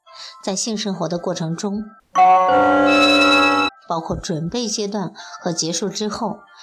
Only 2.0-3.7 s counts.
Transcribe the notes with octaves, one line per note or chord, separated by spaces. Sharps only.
F#3 F#5 C#6
G2 C#4 C5
E6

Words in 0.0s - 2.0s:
在性生活的过程中，